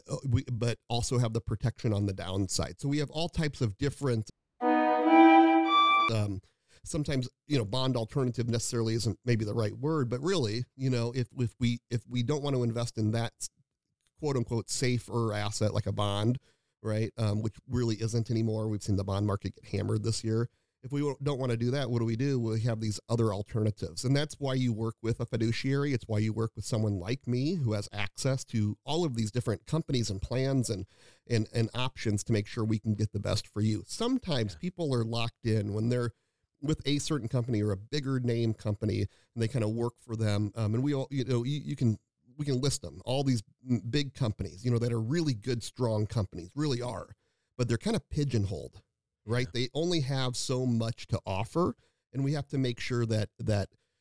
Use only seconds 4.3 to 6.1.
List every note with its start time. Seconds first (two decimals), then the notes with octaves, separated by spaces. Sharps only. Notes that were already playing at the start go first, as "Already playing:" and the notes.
4.62 B3 D#4
5.05 E4 G5
5.67 D6